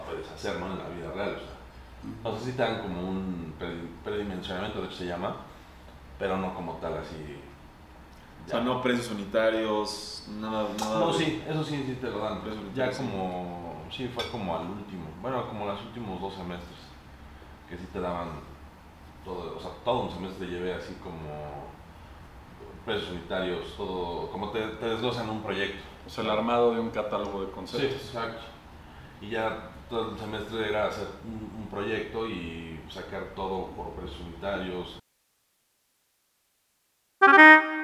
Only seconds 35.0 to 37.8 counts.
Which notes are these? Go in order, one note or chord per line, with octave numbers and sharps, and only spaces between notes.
G4
C#4
G4
D#4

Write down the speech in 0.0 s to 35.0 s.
puedes hacer, ¿no? En la vida real, o sea. O sea, sí te dan como un predi- predimensionamiento, de hecho se llama, pero no como tal así. O sea, no precios unitarios, nada, nada. No, de- sí, eso sí, sí te lo dan. Ya sí. como, sí, fue como al último, bueno, como los últimos dos semestres, que sí te daban todo, o sea, todo un semestre llevé así como precios unitarios, todo, como te, te desglosan un proyecto. O sea, el armado de un catálogo de Sí, conceptos. exacto. Y ya todo el semestre era hacer un, un proyecto y sacar todo por precios unitarios,